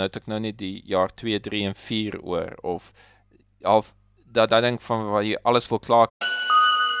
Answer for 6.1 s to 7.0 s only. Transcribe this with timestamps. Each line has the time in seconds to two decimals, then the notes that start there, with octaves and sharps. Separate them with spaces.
6.22 F#6
6.50 D#6